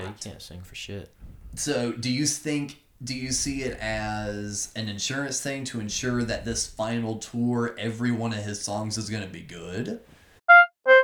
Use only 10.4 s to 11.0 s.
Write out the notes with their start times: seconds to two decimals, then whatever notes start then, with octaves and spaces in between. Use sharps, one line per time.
10.50 F5
10.87 C5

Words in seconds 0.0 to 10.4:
Yeah, you can't sing for shit. So, do you think? Do you see it as an insurance thing to ensure that this final tour, every one of his songs is going to be good?